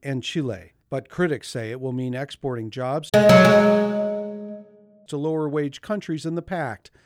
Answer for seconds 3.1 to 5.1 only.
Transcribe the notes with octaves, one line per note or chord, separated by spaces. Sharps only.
G#3
F#3
G#3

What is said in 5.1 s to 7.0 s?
to lower wage countries in the pact,